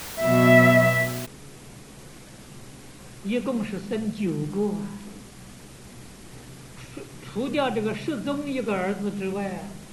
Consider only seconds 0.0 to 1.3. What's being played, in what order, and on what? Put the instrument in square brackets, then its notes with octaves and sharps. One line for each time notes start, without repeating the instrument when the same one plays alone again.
[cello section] B2 F#3 E5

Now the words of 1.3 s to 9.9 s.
一共是生九个，除除掉这个失踪一个儿子之外，